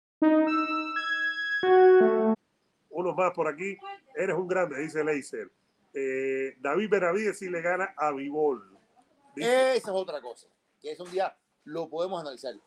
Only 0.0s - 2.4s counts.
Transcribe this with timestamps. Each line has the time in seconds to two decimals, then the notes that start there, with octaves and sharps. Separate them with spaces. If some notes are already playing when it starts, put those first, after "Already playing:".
0.22 D#4
0.47 E6
0.96 G#6
1.63 F#4
2.01 A3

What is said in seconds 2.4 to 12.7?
Unos más por aquí. Eres un grande, dice Leiser. Eh, David Benavides sí le gana a Vivol. Esa es otra cosa. Que es un día lo podemos analizar.